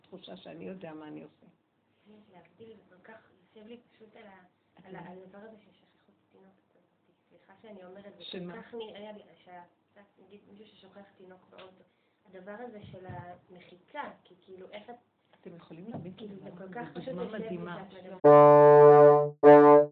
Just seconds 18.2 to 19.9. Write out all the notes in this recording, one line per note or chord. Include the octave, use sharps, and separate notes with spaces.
D3
D3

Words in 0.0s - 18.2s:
תחושה שאני יודע מה אני עושה. להגדיל, וכל כך יושב לי פשוט על הדבר הזה של שכיחות תינוקת הזאת. סליחה שאני אומרת, זה כל כך נראה לי, נגיד מישהו ששוכח תינוק באוטו, הדבר הזה של המחיקה, כי כאילו איך את... אתם יכולים להבין את זה כל כך פשוט דוגמה מדהימה.